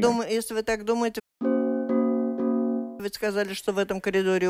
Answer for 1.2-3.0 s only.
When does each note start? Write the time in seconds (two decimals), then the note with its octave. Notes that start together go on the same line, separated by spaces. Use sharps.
1.41 A#3 C#4 F#4 C5
1.89 A#3 C#4 F#4 C5
2.38 A#3 C#4 F#4 C5